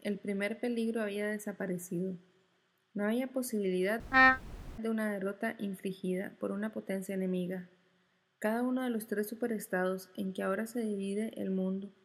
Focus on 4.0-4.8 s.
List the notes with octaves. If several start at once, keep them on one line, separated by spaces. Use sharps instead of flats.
C4